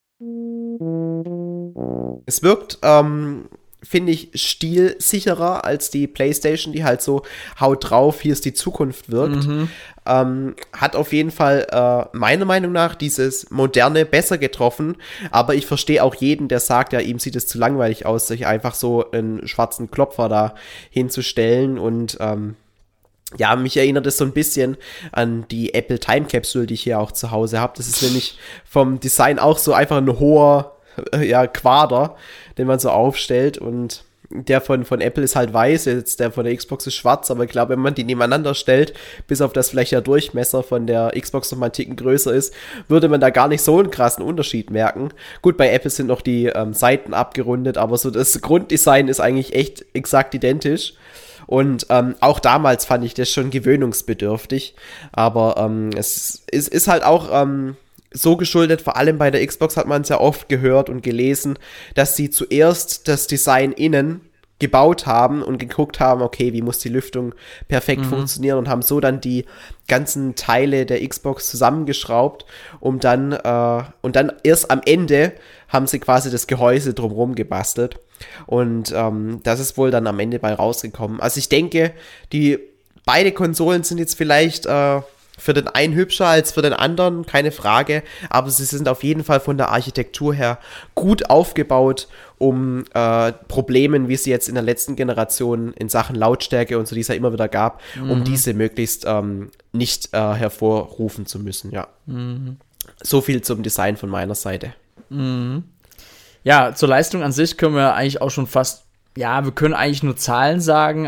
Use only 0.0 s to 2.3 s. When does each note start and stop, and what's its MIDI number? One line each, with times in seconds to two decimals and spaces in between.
0.21 0.80 58
0.80 1.22 52
1.25 1.67 53
1.76 2.12 35